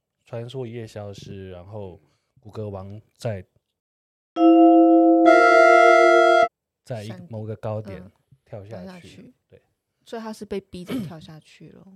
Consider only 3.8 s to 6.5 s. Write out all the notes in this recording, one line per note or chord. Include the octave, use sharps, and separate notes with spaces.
E4 C5 F5
F4 A#4 E5 F5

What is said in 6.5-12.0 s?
在一某个高点跳下去，下去对，所以他是被逼着跳下去了。